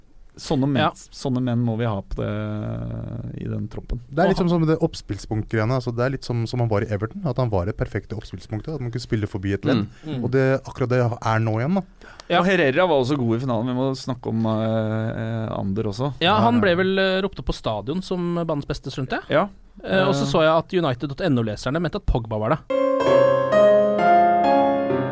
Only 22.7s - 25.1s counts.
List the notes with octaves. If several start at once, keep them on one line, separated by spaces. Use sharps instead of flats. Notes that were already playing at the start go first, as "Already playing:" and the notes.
Already playing: C#4 C5
C5
C3 C#5
G#3 D#5
F3 F5
C#4 G#5
C3